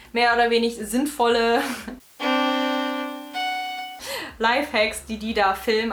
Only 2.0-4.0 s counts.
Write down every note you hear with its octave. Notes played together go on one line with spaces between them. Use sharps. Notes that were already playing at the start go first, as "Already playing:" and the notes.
C4 D4
F#5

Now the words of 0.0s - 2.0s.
mehr oder weniger sinnvolle